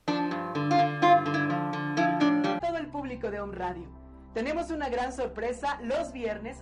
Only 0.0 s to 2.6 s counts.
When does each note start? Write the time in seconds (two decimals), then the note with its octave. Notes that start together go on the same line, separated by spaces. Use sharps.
0.08 F3 D4
0.31 G2
0.55 D3
0.71 F4
0.79 D3
1.02 G2 F4
1.26 D3
1.34 E4
1.50 F3
1.73 D3
1.97 F3 E4
2.20 A2 D4
2.44 F3 G3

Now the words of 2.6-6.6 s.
todo el público de Home Radio. Tenemos una gran sorpresa los viernes